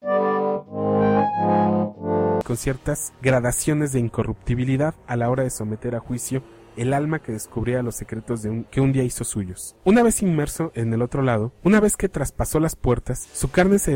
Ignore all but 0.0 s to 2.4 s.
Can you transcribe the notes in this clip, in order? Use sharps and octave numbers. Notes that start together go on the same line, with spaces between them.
D3 G3 B3 D5
D5
G#2 D#3 G#3 C4
G5
G#5
G#2 F3 G#3 B3 G#5
G#5
G2 D3 F3 A3 D4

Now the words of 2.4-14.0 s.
con ciertas gradaciones de incorruptibilidad a la hora de someter a juicio el alma que descubría los secretos de un, que un día hizo suyos. Una vez inmerso en el otro lado, una vez que traspasó las puertas, su carne se